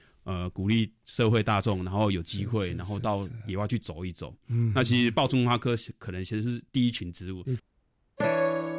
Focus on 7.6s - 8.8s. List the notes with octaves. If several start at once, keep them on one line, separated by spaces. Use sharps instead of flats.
E3 D4 C#5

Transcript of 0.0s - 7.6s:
呃，鼓励社会大众，然后有机会，然后到野外去走一走。嗯，那其实报春花科可能其实是第一群植物，